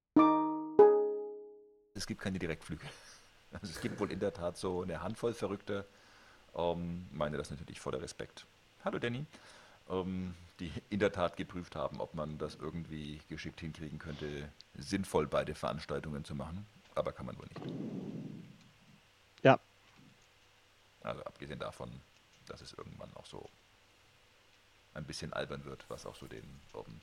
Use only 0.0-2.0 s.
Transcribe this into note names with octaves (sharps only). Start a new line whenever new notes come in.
D#4 D6
G#4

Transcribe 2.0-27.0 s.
es gibt keine Direktflüge. Also es gibt wohl in der Tat so eine Handvoll Verrückter, ähm, meine das natürlich voller Respekt. Hallo Danny. Ähm, die in der Tat geprüft haben, ob man das irgendwie geschickt hinkriegen könnte, sinnvoll beide Veranstaltungen zu machen. Aber kann man wohl nicht. Ja, Also abgesehen davon, dass es irgendwann auch so ein bisschen albern wird, was auch so den ähm,